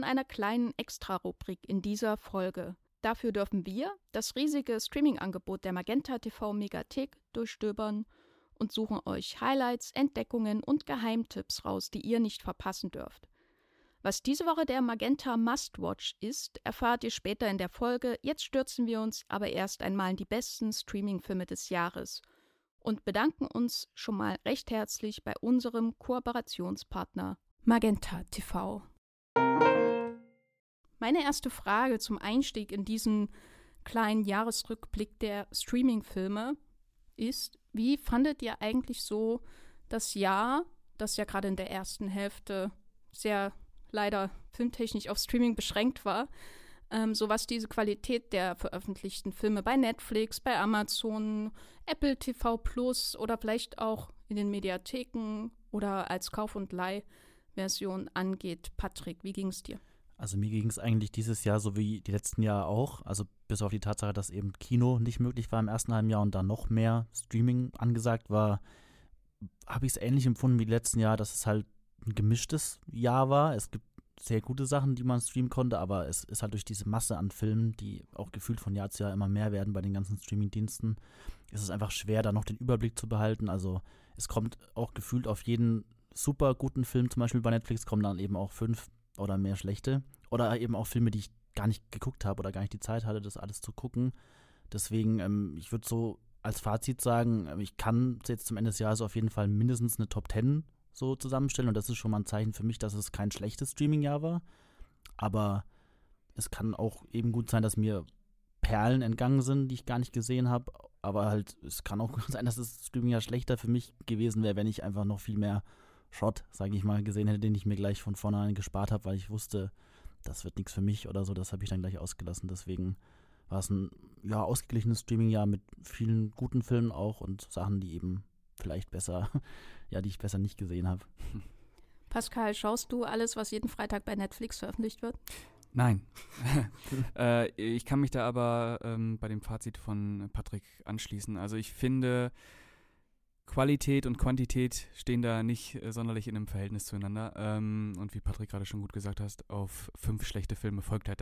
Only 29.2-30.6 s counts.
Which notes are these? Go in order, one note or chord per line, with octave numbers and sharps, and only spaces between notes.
C3 A#4
D#3 A#4
C5
A#3